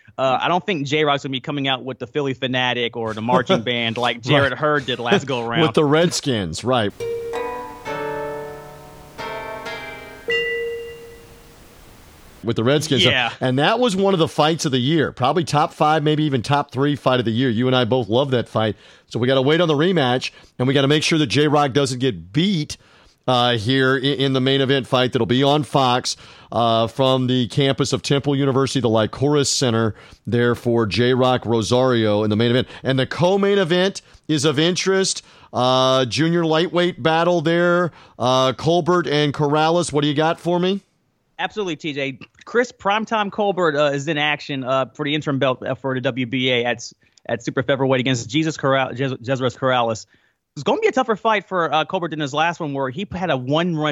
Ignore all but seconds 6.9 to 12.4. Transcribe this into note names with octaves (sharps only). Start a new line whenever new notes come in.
A#4
D3 B3
D3 F#3 D#4 A4
C3 A3 D#4 A#4 C5
G#4 A#4 C5 D#5 F5 G5
A#4 B6 F7